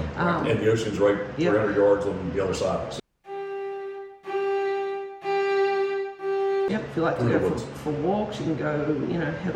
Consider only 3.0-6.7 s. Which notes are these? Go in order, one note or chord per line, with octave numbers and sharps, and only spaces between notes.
G4
G4
G4
G4